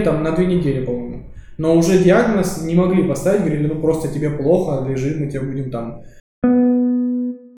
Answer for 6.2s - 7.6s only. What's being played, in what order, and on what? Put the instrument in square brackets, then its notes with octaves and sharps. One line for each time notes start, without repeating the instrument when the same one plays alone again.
[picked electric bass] B3